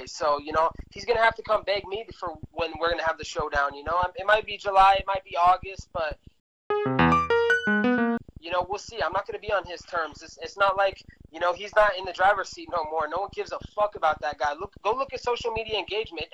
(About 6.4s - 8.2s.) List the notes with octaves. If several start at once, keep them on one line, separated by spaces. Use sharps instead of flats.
G#4
C3
E2
D6
A#4
F#6
G#3
B3
A#3